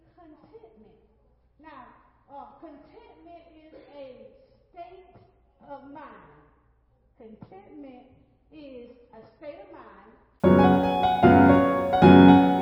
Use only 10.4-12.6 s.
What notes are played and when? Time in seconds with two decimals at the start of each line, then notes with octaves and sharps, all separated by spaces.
10.44 F#2 C#3 F#3 B3 C#5
10.59 G#5
10.64 F#5
10.83 G#5
11.03 F#5
11.23 F#2 C#3 F#3 B3 F5
11.49 C#5
11.93 F#5
12.02 F#2 C#3 F#3 B3 G#5
12.28 F#5